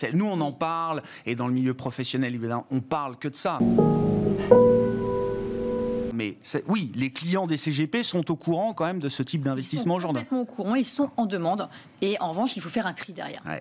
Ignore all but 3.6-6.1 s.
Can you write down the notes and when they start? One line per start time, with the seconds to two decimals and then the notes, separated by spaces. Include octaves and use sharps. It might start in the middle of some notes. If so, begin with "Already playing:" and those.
Already playing: A#1 A#2 F#3
3.77 D#3 G#4
4.02 G#2
4.26 G3
4.51 A#1 B4